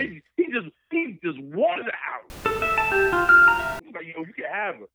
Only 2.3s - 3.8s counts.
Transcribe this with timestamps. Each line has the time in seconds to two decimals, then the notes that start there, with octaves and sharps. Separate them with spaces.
2.46 A4
2.62 E5
2.78 A5
2.92 G4
3.13 F4
3.29 F6
3.48 A#5
3.60 E5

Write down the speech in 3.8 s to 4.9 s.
He's like, yo, you can have her.